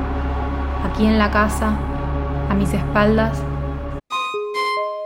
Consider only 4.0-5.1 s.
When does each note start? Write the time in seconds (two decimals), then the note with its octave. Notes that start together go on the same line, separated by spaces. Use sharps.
4.11 C6 D#6
4.34 G#4
4.55 G#4 C6
4.77 D#5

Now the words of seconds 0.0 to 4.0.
Aquí en la casa, a mis espaldas,